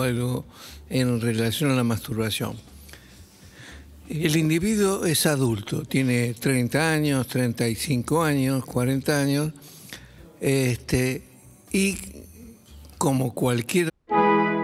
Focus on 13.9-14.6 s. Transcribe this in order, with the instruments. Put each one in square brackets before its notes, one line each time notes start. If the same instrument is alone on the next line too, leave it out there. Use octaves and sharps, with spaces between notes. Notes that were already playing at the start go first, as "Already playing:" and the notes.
[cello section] E3 G#3 E4 B4 [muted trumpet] G#4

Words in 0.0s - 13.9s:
algo en relación a la masturbación. El individuo es adulto, tiene 30 años, 35 años, 40 años, este, y como cualquier